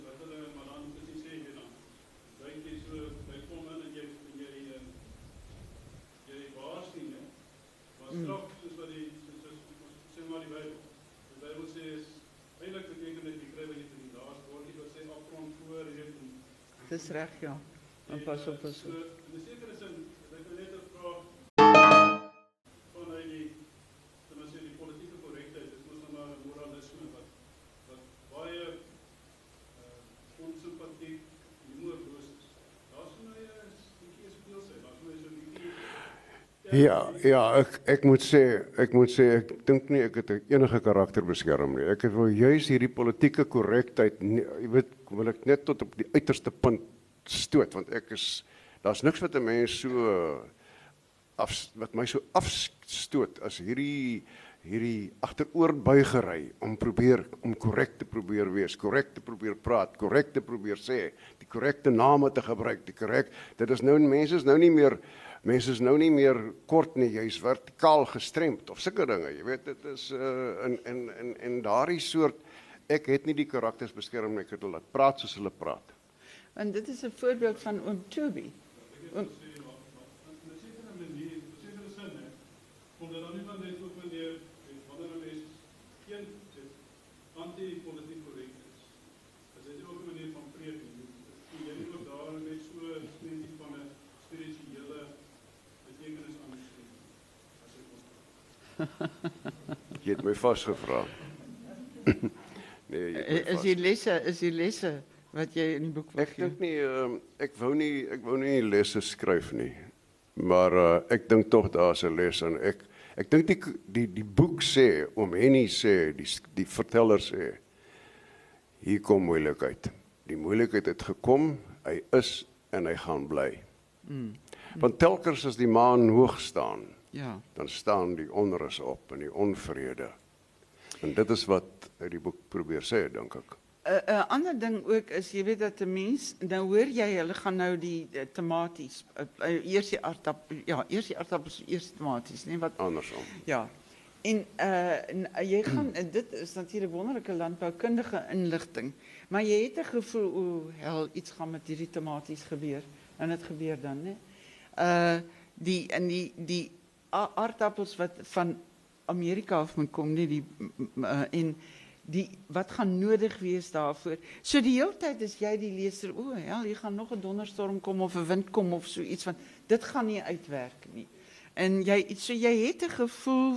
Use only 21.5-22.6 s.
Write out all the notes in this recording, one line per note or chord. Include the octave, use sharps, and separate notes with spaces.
G#2 A4
D#5
G#2
D#5